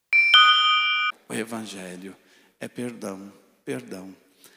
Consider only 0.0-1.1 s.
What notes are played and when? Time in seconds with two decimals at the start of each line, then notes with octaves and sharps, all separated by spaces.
0.13 D7
0.34 D#6 F#6 G7